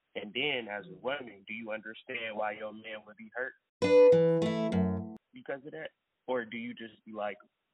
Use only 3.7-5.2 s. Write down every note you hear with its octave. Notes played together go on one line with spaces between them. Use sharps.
D4 B4
E3
A3 E4
F#2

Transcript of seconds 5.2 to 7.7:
because of that? Or do you just be like,